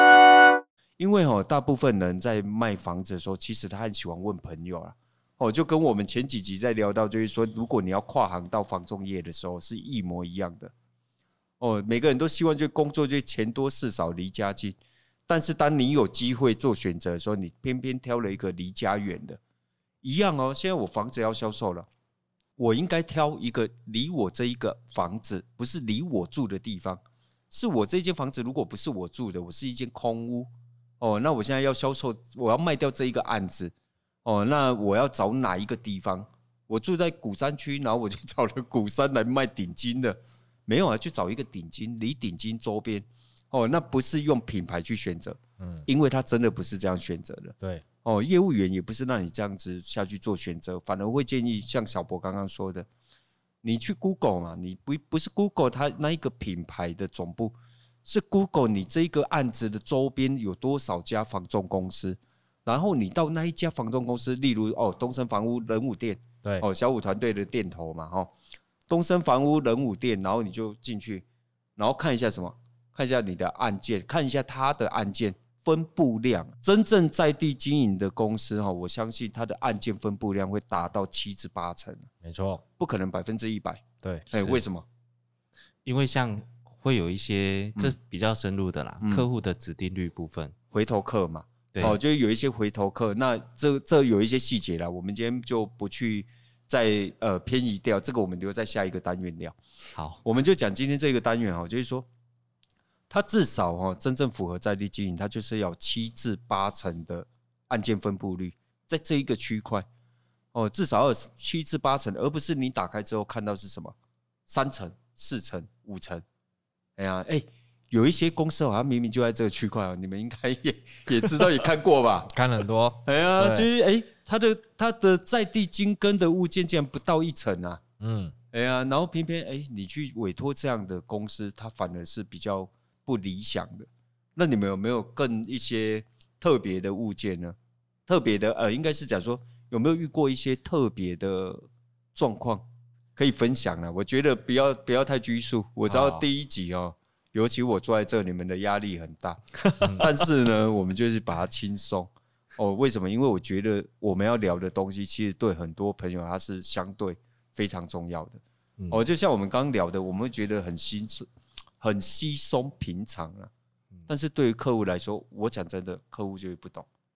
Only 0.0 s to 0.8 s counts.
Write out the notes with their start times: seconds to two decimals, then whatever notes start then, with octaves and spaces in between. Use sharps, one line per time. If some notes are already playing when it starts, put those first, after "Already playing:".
Already playing: D4 F#4 B4 F#5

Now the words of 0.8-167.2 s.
因为哦，大部分人在卖房子的时候，其实他很喜欢问朋友啊。哦，就跟我们前几集在聊到，就是说，如果你要跨行到房仲业的时候，是一模一样的。哦，每个人都希望就工作就钱多事少离家近，但是当你有机会做选择的时候，你偏偏挑了一个离家远的，一样哦。现在我房子要销售了。我应该挑一个离我这一个房子，不是离我住的地方，是我这间房子。如果不是我住的，我是一间空屋哦。那我现在要销售，我要卖掉这一个案子哦。那我要找哪一个地方？我住在鼓山区，然后我就找了鼓山来卖顶金的，没有啊，去找一个顶金，离顶金周边哦。那不是用品牌去选择，嗯，因为他真的不是这样选择的，对。哦，业务员也不是让你这样子下去做选择，反而会建议像小博刚刚说的，你去 Google 嘛，你不不是 Google 它那一个品牌的总部，是 Google 你这一个案子的周边有多少家房仲公司，然后你到那一家房仲公司，例如哦东森房屋人武店，对哦小五团队的店头嘛，哈、哦、东森房屋仁武店，然后你就进去，然后看一下什么，看一下你的案件，看一下他的案件分布量，真正在地经营的公司哈，我相信他的案件分布量会达到七至八成，没错，不可能百分之一百，对，哎，为什么？因为像会有一些这比较深入的啦，嗯、客户的指定率部分，回头客嘛。哦，就有一些回头客，那这这有一些细节啦，我们今天就不去再呃偏移掉，这个我们留在下一个单元聊。好，我们就讲今天这个单元哈，就是说，它至少哈真正符合在地经营，它就是要七至八成的案件分布率，在这一个区块哦，至少要七至八成，而不是你打开之后看到是什么三成、四成、五成。哎呀，哎。有一些公司好像明明就在这个区块哦，你们应该也也知道也看过吧？看了很多，哎呀，就是哎，他的他的在地精耕的物件竟然不到一成啊！嗯，哎呀，然后偏偏哎，你去委托这样的公司，它反而是比较不理想的。那你们有没有更一些特别的物件呢？特别的呃，应该是讲说有没有遇过一些特别的状况可以分享呢？我觉得不要不要太拘束。我知道第一集哦。尤其我坐在这，你们的压力很大，但是呢，我们就是把它轻松哦。为什么？因为我觉得我们要聊的东西，其实对很多朋友他是相对非常重要的哦。就像我们刚刚聊的，我们会觉得很稀松、很稀松平常啊。但是对于客户来说，我讲真的，客户就会不懂。